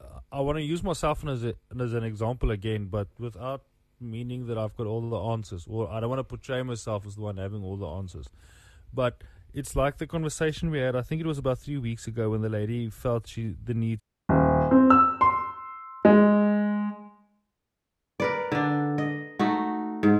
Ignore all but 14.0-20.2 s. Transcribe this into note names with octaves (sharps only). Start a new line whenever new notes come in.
D#1
C4
E6
C6
G#3
A#4 B4 D5
D3 D4
D#5
A3 D#4 F#4
G#2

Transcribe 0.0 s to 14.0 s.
I want to use myself as a, as an example again, but without meaning that I've got all the answers, or I don't want to portray myself as the one having all the answers. But it's like the conversation we had. I think it was about three weeks ago when the lady felt she the need